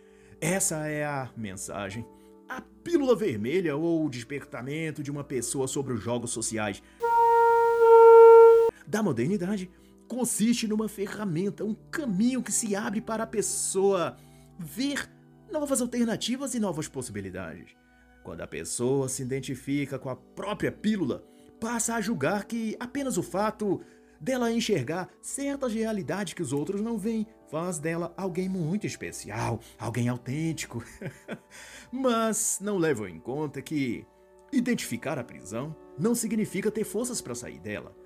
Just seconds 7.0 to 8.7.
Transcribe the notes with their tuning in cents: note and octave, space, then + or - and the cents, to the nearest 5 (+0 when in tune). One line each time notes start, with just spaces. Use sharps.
A#4 -5
A#4 -30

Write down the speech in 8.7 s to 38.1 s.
da modernidade consiste numa ferramenta, um caminho que se abre para a pessoa ver novas alternativas e novas possibilidades. Quando a pessoa se identifica com a própria pílula, passa a julgar que apenas o fato dela enxergar certas realidades que os outros não veem faz dela alguém muito especial, alguém autêntico. Mas não levam em conta que identificar a prisão não significa ter forças para sair dela.